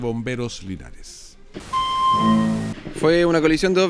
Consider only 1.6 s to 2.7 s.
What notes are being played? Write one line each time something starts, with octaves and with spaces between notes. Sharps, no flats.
C6
A1 A2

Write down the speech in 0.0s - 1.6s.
Bomberos Linares.